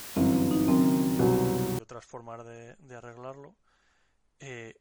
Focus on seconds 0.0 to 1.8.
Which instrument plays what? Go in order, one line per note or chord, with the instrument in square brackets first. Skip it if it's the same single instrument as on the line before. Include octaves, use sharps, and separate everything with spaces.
[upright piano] G1 F#2 E3 [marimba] C4
[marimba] D#4
[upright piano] F#1 F#2 D#3 [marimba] C4
[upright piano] C2 B2 F#3 C4